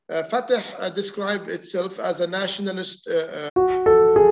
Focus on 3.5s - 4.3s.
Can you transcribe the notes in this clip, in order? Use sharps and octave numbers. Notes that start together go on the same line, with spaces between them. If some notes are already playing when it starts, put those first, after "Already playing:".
F#4
A4
G#4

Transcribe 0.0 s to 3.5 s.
Fatah described itself as a nationalist